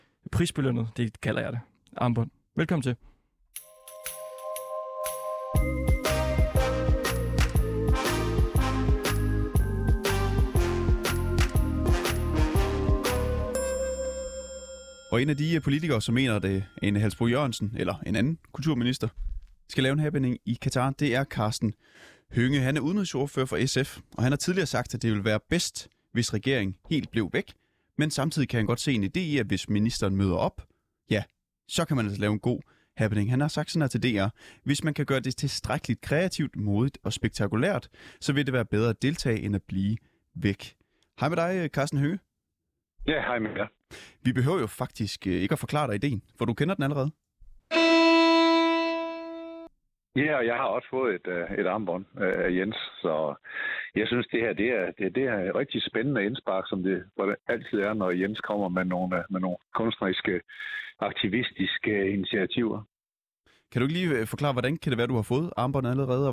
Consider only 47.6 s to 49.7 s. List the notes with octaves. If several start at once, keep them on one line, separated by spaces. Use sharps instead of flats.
E4